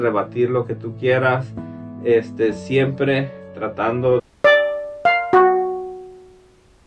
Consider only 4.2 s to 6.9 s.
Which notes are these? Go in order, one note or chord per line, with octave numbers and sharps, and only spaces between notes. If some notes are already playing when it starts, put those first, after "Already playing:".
D5
F5
F#4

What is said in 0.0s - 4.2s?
rebatir lo que tú quieras, este, siempre tratando